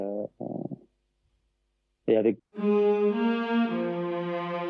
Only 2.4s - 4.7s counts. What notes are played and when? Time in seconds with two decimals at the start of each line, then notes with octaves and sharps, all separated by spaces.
2.56 G#3
3.14 A#3
3.72 F3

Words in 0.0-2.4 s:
euh, et avec